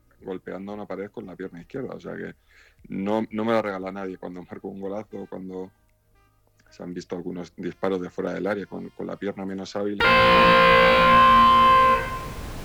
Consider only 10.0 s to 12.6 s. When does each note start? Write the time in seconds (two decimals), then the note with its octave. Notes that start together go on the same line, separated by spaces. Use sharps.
10.01 A#4 C5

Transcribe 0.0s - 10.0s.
golpeando una pared con la pierna izquierda. O sea que no, no me la regala nadie cuando marco un golazo, cuando se han visto algunos disparos de fuera del área con, con la pierna menos hábil